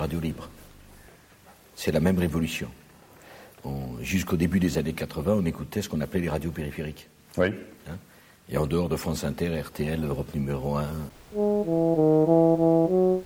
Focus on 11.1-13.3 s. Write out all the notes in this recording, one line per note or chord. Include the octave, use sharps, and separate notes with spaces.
G#3
E3
D#3
E3
E3
F#3